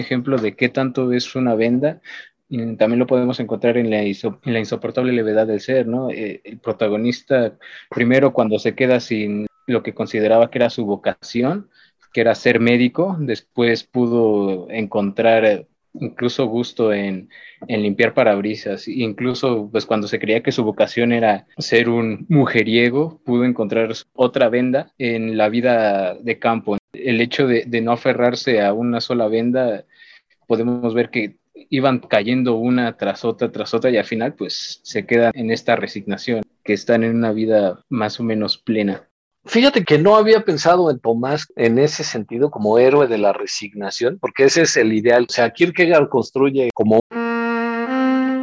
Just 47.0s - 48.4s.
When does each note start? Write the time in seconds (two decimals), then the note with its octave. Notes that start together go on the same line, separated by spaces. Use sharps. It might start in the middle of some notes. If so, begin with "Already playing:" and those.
47.13 A#3
47.89 C4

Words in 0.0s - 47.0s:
ejemplo de qué tanto es una venda. Y también lo podemos encontrar en la, insoportable levedad del ser, ¿no? Eh, el protagonista, primero cuando se queda sin lo que consideraba que era su vocación, que era ser médico, después pudo encontrar incluso gusto en, en, limpiar parabrisas, incluso pues cuando se creía que su vocación era ser un mujeriego, pudo encontrar otra venda en la vida de campo, el hecho de, no aferrarse a una sola venda, podemos ver que iban cayendo una tras otra, tras otra, y al final pues se quedan en esta resignación, que están en una vida más o menos plena. Fíjate que no había pensado en Tomás en ese sentido como héroe de la resignación, porque ese es el ideal. O sea, Kierkegaard construye como